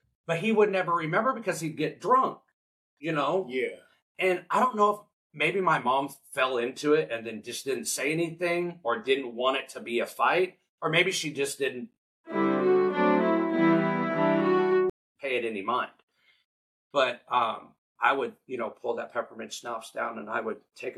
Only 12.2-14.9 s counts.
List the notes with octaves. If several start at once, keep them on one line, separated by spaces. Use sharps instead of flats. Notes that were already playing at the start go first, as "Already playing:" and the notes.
D3 G3 C4 E4
F#4
F#3 A3 C4 D4
E4
E3 G3 B3 E4
E4
E3 G3 D4
F#4